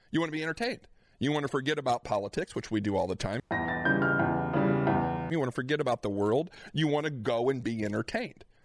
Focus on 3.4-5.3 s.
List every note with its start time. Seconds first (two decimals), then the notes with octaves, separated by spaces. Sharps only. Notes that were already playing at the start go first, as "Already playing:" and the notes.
3.51 E2 A#6
3.68 A6
3.85 C#3 E3 G3 G6
4.02 F6
4.19 E2
4.53 C#3 E3 G3
4.87 E2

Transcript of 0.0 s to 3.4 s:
You want to be entertained. You want to forget about politics, which we do all the time.